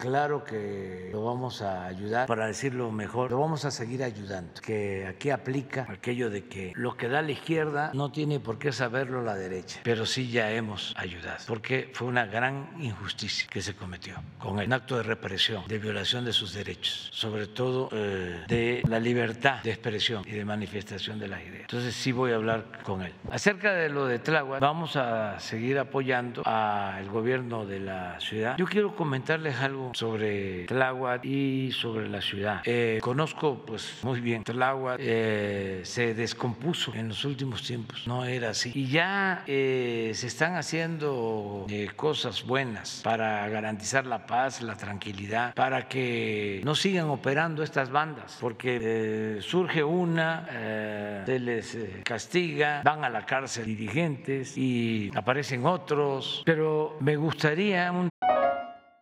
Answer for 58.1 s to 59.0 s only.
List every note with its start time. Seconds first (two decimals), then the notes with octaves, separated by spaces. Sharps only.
58.22 F#5
58.29 D#5
58.36 C#5
58.43 F5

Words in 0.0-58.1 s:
Claro que lo vamos a ayudar, para decirlo mejor, lo vamos a seguir ayudando. Que aquí aplica aquello de que lo que da la izquierda no tiene por qué saberlo la derecha, pero sí ya hemos ayudado, porque fue una gran injusticia que se cometió con el acto de represión, de violación de sus derechos, sobre todo eh, de la libertad de expresión y de manifestación de las ideas. Entonces sí voy a hablar con él. Acerca de lo de Tláhuac, vamos a seguir apoyando al gobierno de la ciudad. Yo quiero comentarles algo sobre Tláhuac y sobre la ciudad. Eh, conozco pues muy bien Tláhuac, eh, se descompuso en los últimos tiempos, no era así. Y ya eh, se están haciendo cosas buenas para garantizar la paz, la tranquilidad, para que no sigan operando estas bandas, porque surge una, se les castiga, van a la cárcel dirigentes y aparecen otros, pero me gustaría un